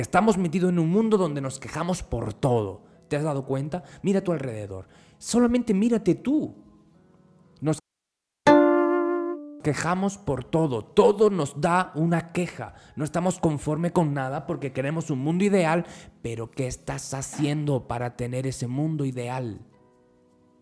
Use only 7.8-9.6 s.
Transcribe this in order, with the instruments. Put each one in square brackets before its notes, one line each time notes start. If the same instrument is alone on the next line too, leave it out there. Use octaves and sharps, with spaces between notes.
[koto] D4 [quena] F4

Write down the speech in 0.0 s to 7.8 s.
estamos metidos en un mundo donde nos quejamos por todo. ¿Te has dado cuenta? Mira a tu alrededor. Solamente mírate tú. Nos